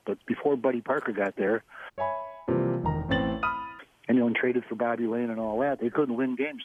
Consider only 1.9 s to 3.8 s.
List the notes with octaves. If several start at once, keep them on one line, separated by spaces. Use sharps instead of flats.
C#5 E5 G#5 B5
C3 E3 F3 G3 A#3 F4
E1 D#3 A#5
A1 A2 B3 C4 A6 F#7
B5 D#6 F6 D#7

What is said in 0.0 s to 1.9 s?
But before Buddy Parker got there,